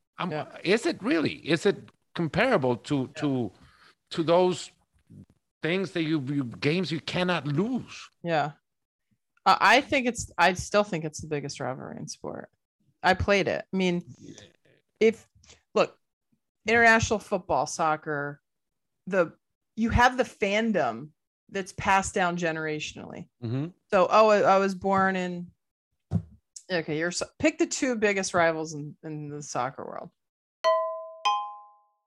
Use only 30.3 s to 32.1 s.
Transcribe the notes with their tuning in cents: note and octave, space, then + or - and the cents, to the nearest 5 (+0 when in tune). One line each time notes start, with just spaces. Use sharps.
E5 -30 C6 -45
G#5 -10 C6 -15